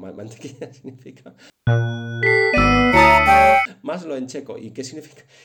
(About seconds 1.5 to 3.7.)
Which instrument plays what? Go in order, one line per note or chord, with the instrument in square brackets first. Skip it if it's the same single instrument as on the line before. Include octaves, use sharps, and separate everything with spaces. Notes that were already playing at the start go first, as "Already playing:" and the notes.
[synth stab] A#2 [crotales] F#6
[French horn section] G4 A4 [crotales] B6 C7
[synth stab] G#1 D5 [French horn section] B3 [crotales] E6 D#7
[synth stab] D2 A5 D#6 [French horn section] E4 C#5 [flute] A#5 [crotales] C#7
[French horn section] G3 A3 C#5 [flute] G5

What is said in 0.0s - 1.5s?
mantequilla significa